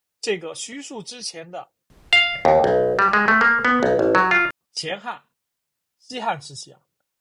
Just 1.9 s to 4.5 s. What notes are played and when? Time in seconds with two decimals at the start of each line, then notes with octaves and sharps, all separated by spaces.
2.13 F5
2.45 D#2
2.64 B1
2.99 G3
3.13 G#3
3.28 A3
3.41 A#3
3.65 B3
3.83 B1
3.99 A1
4.15 F#3
4.31 F4